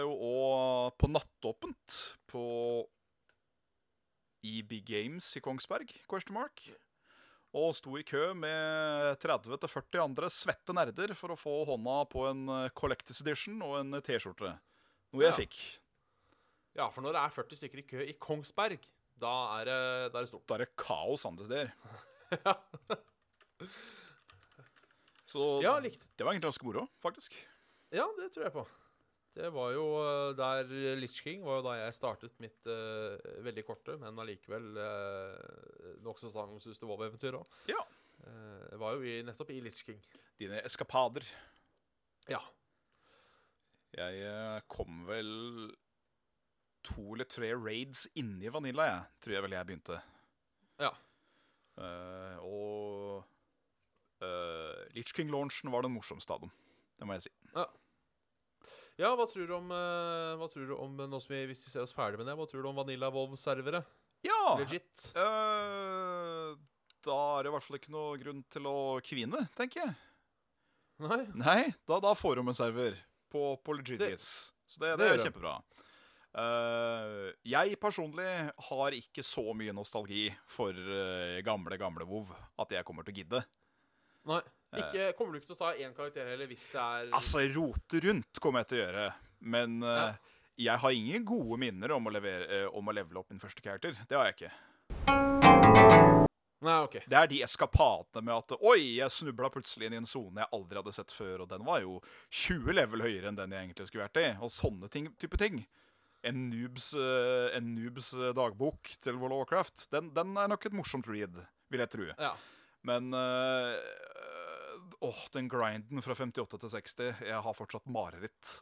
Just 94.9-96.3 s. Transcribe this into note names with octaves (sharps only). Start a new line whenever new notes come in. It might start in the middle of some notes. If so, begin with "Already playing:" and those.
C#4
F#2 D#3 G#3 A#3 C4 C6
A2
F#3 A3 G4 A4 E5
A2 D3 E3 F#3 G#4 A4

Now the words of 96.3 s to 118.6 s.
Nei, OK. Det er de eskapadene med at Oi, jeg snubla plutselig inn i en sone jeg aldri hadde sett før, og den var jo 20 level høyere enn den jeg egentlig skulle vært i. Og sånne ting, type ting. En noobs, eh, en noobs eh, dagbok til World of Warcraft, den, den er nok et morsomt read, vil jeg tro. Ja. Men eh, Åh, den grinden fra 58 til 60 Jeg har fortsatt mareritt